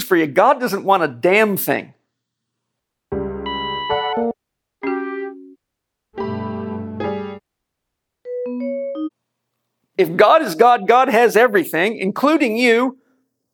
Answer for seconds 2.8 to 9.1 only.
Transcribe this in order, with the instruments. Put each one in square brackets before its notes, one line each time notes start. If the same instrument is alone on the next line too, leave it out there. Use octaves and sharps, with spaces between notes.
[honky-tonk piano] C#2 G3
[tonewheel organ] B5
[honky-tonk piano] A4 D5 F#5
[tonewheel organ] A#3
[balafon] C#4 F#4 [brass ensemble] G4
[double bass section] G2 B2 A3 [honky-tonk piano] G4 B5
[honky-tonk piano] G3 G#4
[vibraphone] B4
B3
C#5
D#4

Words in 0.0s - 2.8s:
for you. God doesn't want a damn thing.